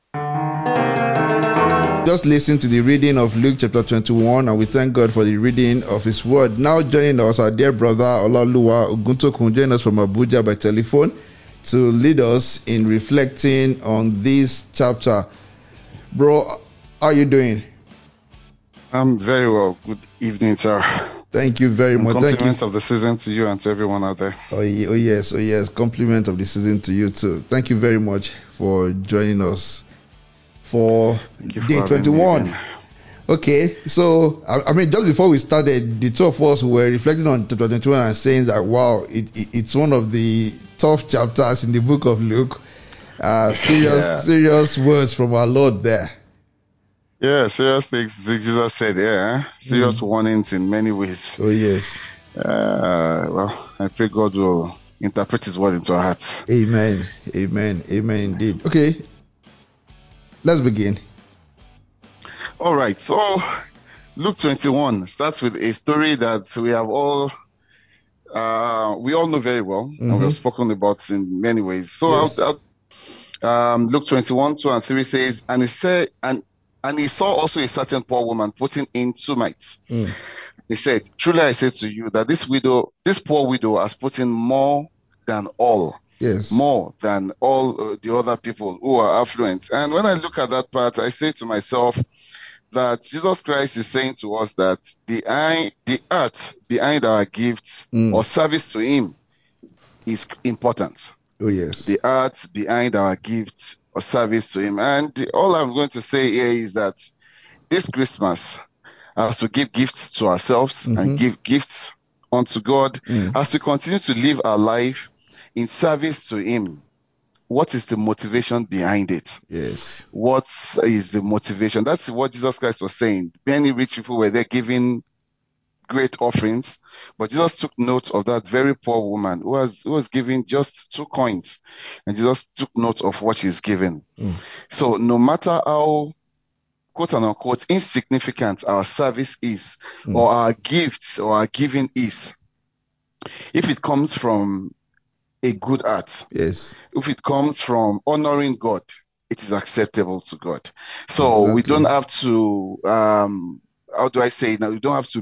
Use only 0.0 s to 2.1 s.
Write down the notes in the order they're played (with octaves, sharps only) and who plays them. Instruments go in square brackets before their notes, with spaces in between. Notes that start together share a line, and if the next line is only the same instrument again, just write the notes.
[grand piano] D3
D#3
D#3
[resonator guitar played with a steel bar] B3
[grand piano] C3 [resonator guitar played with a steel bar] A#3
[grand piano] C3 [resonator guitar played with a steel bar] A#3
[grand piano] D#3 [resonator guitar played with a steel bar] A3
[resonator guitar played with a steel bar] A3
[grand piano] D#3
[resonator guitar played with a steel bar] A3
[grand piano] E2 [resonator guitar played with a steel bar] A3
[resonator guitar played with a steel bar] A3
[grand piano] D#3
[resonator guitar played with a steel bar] G3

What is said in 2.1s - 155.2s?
just listened to the reading of Luke chapter 21, and we thank God for the reading of His Word. Now joining us, our dear brother Olaluwa Oguntokun, join us from Abuja by telephone to lead us in reflecting on this chapter. Bro, how are you doing? I'm very well. Good evening, sir. Thank you very And much. Thank you. compliments of the season to you and to everyone out there. Oh, oh yes, oh yes. Compliment of the season to you too. Thank you very much for joining us for day 21. Okay, so I, I mean, just before we started, the two of us were reflecting on chapter 21 and saying that wow, it, it, it's one of the tough chapters in the book of Luke. Uh, serious, Yeah. serious words from our Lord there. Yeah, serious things Jesus said, yeah. Serious Mm. warnings in many ways. Oh yes, Uh, well, I pray God will interpret his word into our hearts. Amen, Amen, Amen. Indeed. Okay, let's begin. All right, so Luke 21 starts with a story that we have all uh, we all know very well and we Mhm. have spoken about in many ways. So Yes. I'll, I'll, um, Luke 21, 2 and 3 says, and he said, and and he saw also a certain poor woman putting in two mites. Mm. He said, Truly I say to you that this widow, this poor widow has put in more than all, Yes. more than all uh, the other people who are affluent. And when I look at that part, I say to myself that Jesus Christ is saying to us that the eye, the earth behind our gifts Mm. or service to Him is important. Oh yes. The art behind our gifts or service to Him. And all I'm going to say here is that this Christmas, as we give gifts to ourselves Mhm. and give gifts unto God, Mm. as we continue to live our life in service to Him, what is the motivation behind it? Yes. What is the motivation? That's what Jesus Christ was saying. Many rich people were there giving great offerings, but Jesus took note of that very poor woman who was who was giving just two coins, and Jesus took note of what she's giving. Mm. So no matter how quote unquote insignificant our service is, Mm. or our gifts or our giving is, if it comes from a good heart, Yes. if it comes from honoring God, it is acceptable to God. So we don't have to, um, how do I say now? We don't have to